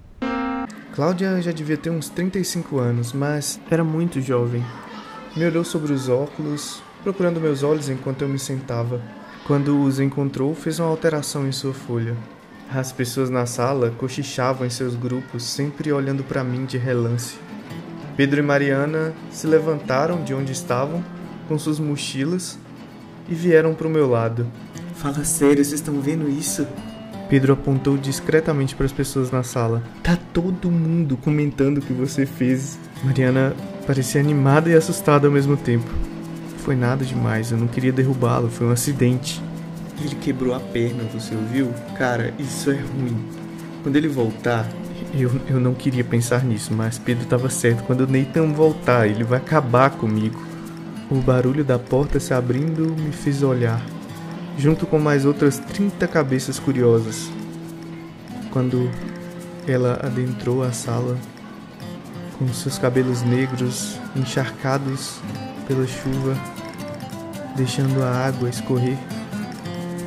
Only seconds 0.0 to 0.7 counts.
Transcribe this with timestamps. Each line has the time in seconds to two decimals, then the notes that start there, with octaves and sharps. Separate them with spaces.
0.22 A#3 C4